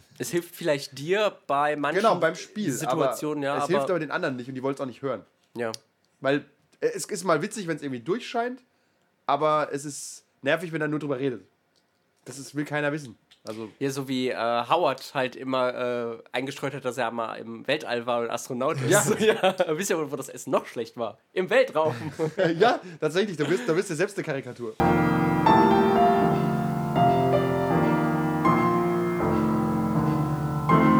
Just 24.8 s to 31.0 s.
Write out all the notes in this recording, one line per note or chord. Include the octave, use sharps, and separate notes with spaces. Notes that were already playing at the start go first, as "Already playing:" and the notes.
Already playing: F1 F2 D#3 A#3 G5
A#1 A2 G3 A#3 A5
G5
F5
F1 F2 D3 A3
F1 F2 C3 F5
D5
F2 D#3 A#3
A#1 A#2 F3 C6
F1 F2 D#3 A3
F1 D#2 D3
F2 D#3 A3 C4 C6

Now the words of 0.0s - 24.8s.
Es hilft vielleicht dir bei manchen genau, beim Spiel. Situationen, aber ja. Es hilft aber den anderen nicht und die wollen es auch nicht hören. ja. Weil äh, es ist mal witzig, wenn es irgendwie durchscheint, aber es ist nervig, wenn er nur drüber redet. Das ist, will keiner wissen. Also, Ja, so wie äh, Howard halt immer äh, eingestreut hat, dass er mal im Weltall war und Astronaut ist. Ja. ja. Wisst ihr, wo das Essen noch schlecht war? Im Weltraum. ja, tatsächlich, da bist, da bist du selbst eine Karikatur.